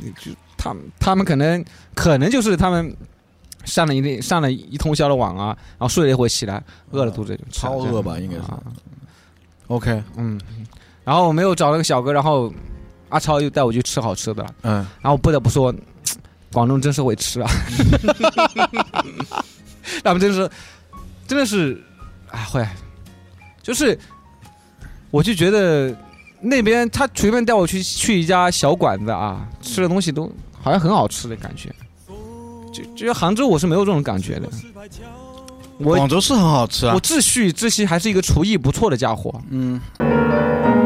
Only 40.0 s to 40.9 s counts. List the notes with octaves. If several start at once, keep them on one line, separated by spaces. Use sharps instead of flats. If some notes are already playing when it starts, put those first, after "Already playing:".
Already playing: F1 D#2 D3 B4
A#4
D5
B4
A#2 G#3 B3 A#5